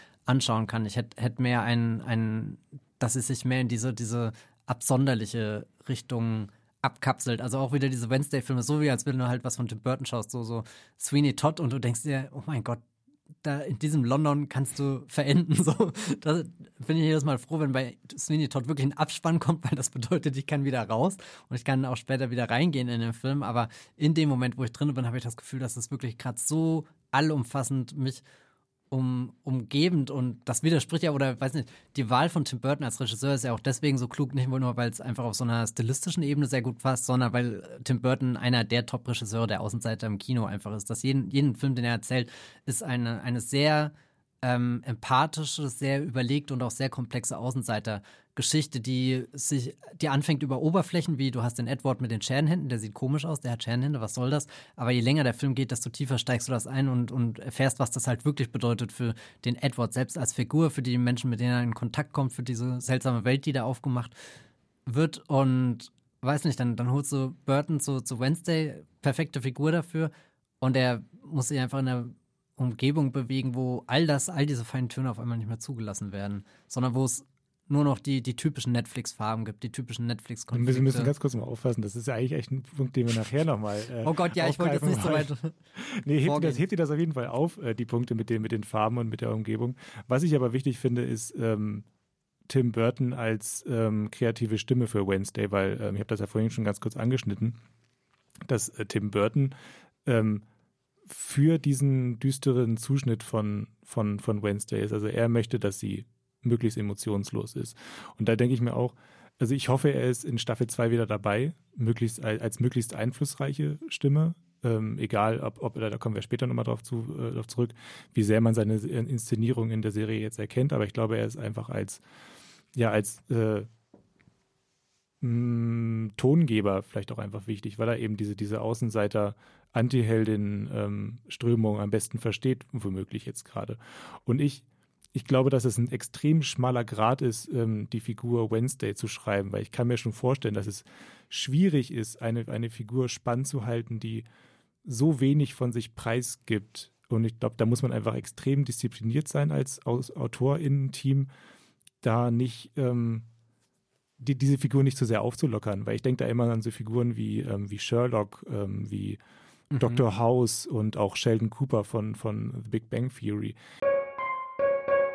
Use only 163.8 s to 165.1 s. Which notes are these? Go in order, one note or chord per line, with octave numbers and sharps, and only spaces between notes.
C#5
C6
C#5
C#5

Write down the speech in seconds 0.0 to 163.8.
anschauen kann. Ich hätte hätt mehr einen, einen, dass es sich mehr in diese, diese absonderliche Richtung abkapselt. Also auch wieder diese Wednesday-Filme, so wie als wenn du halt was von Tim Burton schaust, so, so Sweeney Todd und du denkst dir, oh mein Gott, da in diesem London kannst du verenden. So, da bin ich jedes Mal froh, wenn bei Sweeney Todd wirklich ein Abspann kommt, weil das bedeutet, ich kann wieder raus und ich kann auch später wieder reingehen in den Film. Aber in dem Moment, wo ich drin bin, habe ich das Gefühl, dass es wirklich gerade so allumfassend mich um, umgebend und das widerspricht ja, oder weiß nicht, die Wahl von Tim Burton als Regisseur ist ja auch deswegen so klug, nicht nur, weil es einfach auf so einer stilistischen Ebene sehr gut passt, sondern weil Tim Burton einer der Top-Regisseure der Außenseiter im Kino einfach ist. Dass jeden, jeden Film, den er erzählt, ist eine, eine sehr ähm, empathische, sehr überlegt und auch sehr komplexe Außenseiter-Geschichte, die sich, die anfängt über Oberflächen, wie du hast den Edward mit den Scherenhänden, der sieht komisch aus, der hat Scherenhände, was soll das? Aber je länger der Film geht, desto tiefer steigst du das ein und, und erfährst, was das halt wirklich bedeutet für den Edward selbst als Figur, für die Menschen, mit denen er in Kontakt kommt, für diese seltsame Welt, die da aufgemacht wird und weiß nicht, dann, dann holst du Burton zu, zu Wednesday, perfekte Figur dafür und er muss sich einfach in der Umgebung bewegen, wo all das, all diese feinen Töne auf einmal nicht mehr zugelassen werden, sondern wo es nur noch die, die typischen Netflix-Farben gibt, die typischen Netflix-Konflikte. Wir müssen ganz kurz mal aufpassen, das ist ja eigentlich echt ein Punkt, den wir nachher nochmal äh, Oh Gott, ja, ich wollte jetzt nicht so weit Nee, hebt ihr, das, hebt ihr das auf jeden Fall auf, äh, die Punkte mit den, mit den Farben und mit der Umgebung. Was ich aber wichtig finde, ist ähm, Tim Burton als ähm, kreative Stimme für Wednesday, weil ähm, ich habe das ja vorhin schon ganz kurz angeschnitten, dass äh, Tim Burton ähm, für diesen düsteren Zuschnitt von, von, von Wednesday ist. Also er möchte, dass sie möglichst emotionslos ist. Und da denke ich mir auch, also ich hoffe, er ist in Staffel 2 wieder dabei, möglichst als möglichst einflussreiche Stimme. Ähm, egal, ob, ob da kommen wir später nochmal drauf, zu, äh, drauf zurück, wie sehr man seine Inszenierung in der Serie jetzt erkennt, aber ich glaube, er ist einfach als, ja, als äh, mh, Tongeber vielleicht auch einfach wichtig, weil er eben diese, diese Außenseiter Anti-Heldin-Strömung ähm, am besten versteht, womöglich jetzt gerade. Und ich, ich glaube, dass es ein extrem schmaler Grad ist, ähm, die Figur Wednesday zu schreiben, weil ich kann mir schon vorstellen, dass es schwierig ist, eine, eine Figur spannend zu halten, die so wenig von sich preisgibt. Und ich glaube, da muss man einfach extrem diszipliniert sein als AutorInnen-Team, da nicht ähm, die, diese Figur nicht zu sehr aufzulockern, weil ich denke da immer an so Figuren wie, ähm, wie Sherlock, ähm, wie mhm. Dr. House und auch Sheldon Cooper von, von The Big Bang Theory.